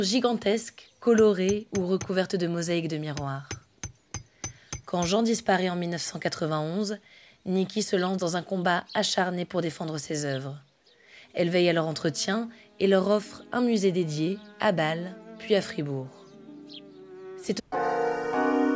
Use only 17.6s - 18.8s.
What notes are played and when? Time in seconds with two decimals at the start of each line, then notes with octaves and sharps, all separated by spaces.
17.72 D3 F3 B3 A#4 F#5 G#5 A5
18.33 C4 D4 F#4 D5 D#5 F#5 G#5